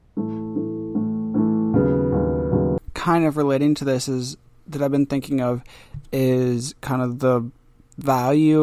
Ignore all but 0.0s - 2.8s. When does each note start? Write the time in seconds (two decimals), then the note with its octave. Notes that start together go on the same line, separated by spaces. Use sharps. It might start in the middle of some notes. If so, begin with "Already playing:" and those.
0.17 A2 E3 A3
0.55 A2 E3 A3
0.95 A2 E3 A3
1.34 A2 E3 A3
1.73 D#2 C#3 F#3 B3
2.12 D#2 C#3 F#3 B3
2.51 D#2 C#3 F#3 B3